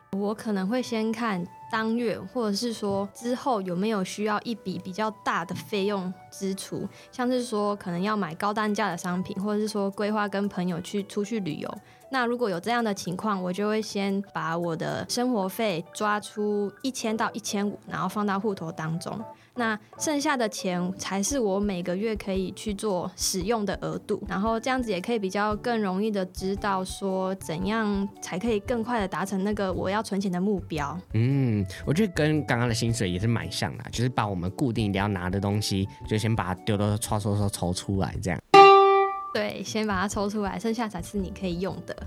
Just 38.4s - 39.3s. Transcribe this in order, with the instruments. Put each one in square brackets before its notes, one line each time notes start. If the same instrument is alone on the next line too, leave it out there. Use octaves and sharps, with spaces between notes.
[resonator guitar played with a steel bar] G4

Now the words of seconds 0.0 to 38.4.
我可能会先看当月，或者是说之后有没有需要一笔比较大的费用支出，像是说可能要买高单价的商品，或者是说规划跟朋友去出去旅游。那如果有这样的情况，我就会先把我的生活费抓出一千到一千五，然后放到户头当中。那剩下的钱才是我每个月可以去做使用的额度，然后这样子也可以比较更容易的知道说怎样才可以更快的达成那个我要存钱的目标。嗯，我觉得跟刚刚的薪水也是蛮像的，就是把我们固定一定要拿的东西，就先把它丢到抽抽抽抽出来，这样。